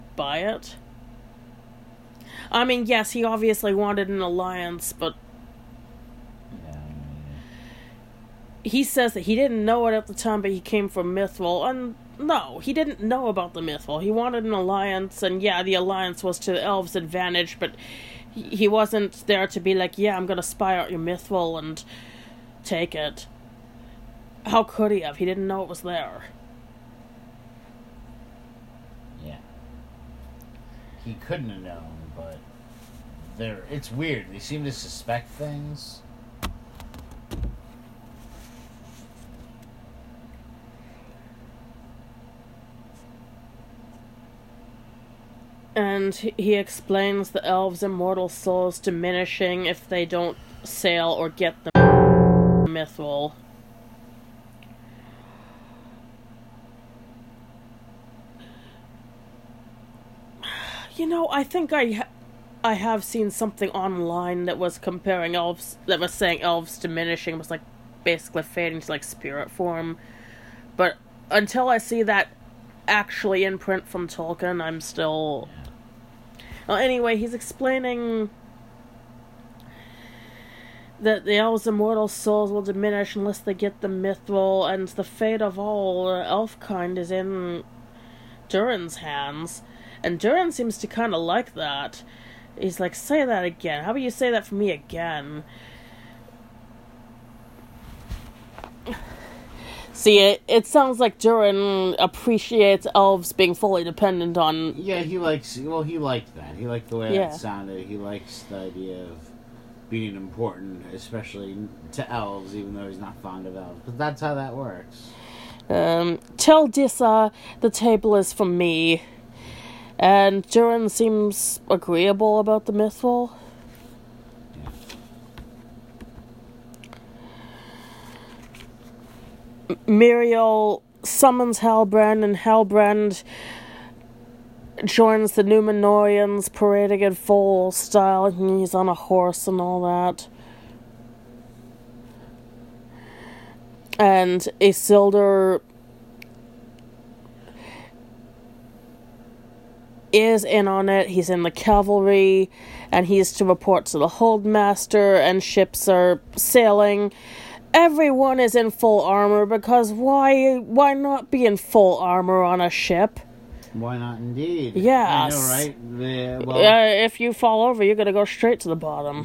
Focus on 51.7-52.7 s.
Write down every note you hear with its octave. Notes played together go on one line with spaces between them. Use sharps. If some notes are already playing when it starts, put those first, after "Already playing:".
F1 B1 G4 G6